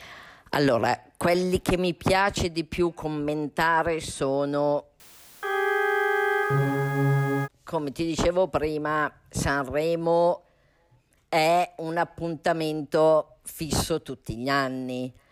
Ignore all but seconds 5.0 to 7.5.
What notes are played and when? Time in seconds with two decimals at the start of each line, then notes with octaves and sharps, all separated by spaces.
5.43 G4 G#4
6.50 C#3 G#4